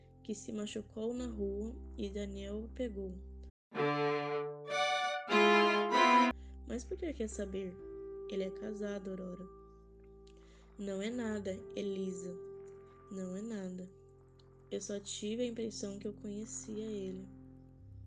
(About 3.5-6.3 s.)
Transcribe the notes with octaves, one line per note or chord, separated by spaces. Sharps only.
D3
D5 F#5
G#3 E4 F4
B3 C4 E4 F4 B5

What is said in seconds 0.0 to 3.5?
que se machucou na rua e Daniel a pegou.